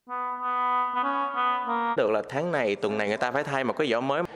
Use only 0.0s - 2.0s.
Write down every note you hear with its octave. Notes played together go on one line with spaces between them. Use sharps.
B3
B3
B3
C#4
B3
A#3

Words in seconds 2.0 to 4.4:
được là tháng này tuần này người ta phải thay một cái vỏ mới.